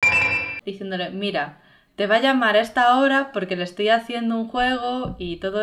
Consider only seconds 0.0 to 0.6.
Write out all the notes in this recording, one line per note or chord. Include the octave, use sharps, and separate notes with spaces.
D7
E7
D7